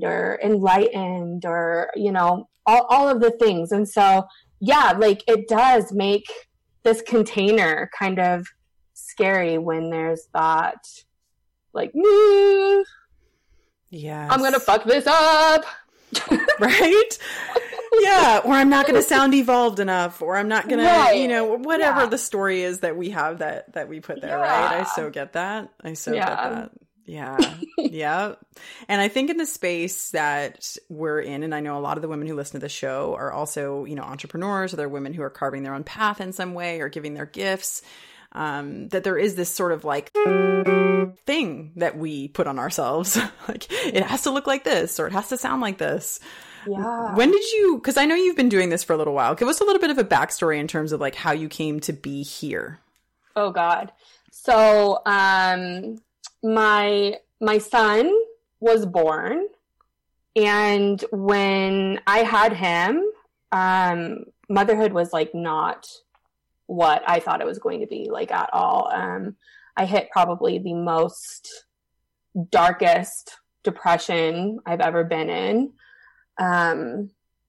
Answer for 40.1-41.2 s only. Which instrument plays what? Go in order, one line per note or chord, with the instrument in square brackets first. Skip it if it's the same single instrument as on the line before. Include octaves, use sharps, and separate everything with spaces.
[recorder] G#4
[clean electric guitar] F#3 [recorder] G#4
[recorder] G4
[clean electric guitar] F#3 [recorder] G4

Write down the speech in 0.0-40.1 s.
or enlightened or you know all, all of the things. And so yeah like it does make this container kind of scary when there's that like yeah i'm gonna fuck this up right yeah or i'm not gonna sound evolved enough or i'm not gonna right. you know whatever yeah. the story is that we have that that we put there yeah. right i so get that i so yeah. get that yeah. yeah. And I think in the space that we're in, and I know a lot of the women who listen to the show are also, you know, entrepreneurs or they're women who are carving their own path in some way or giving their gifts. Um, that there is this sort of like